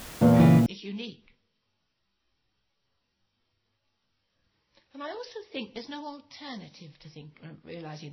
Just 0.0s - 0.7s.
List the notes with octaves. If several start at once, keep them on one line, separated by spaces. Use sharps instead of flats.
E2 A#2
C#3 E3